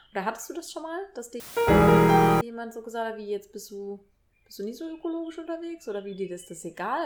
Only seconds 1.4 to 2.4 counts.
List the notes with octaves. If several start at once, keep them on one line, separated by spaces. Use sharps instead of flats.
A#4
E1 E2 E3 G3 G#4
A#4
G5